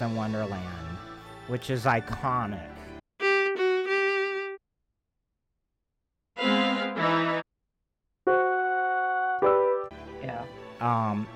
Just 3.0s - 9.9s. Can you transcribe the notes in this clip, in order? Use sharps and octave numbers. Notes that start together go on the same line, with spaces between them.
G4
F#4
G4
G#3 B3 C4 B4 F5
E3 D#4
F#4 C5 F#5
G4 B4 D5 E6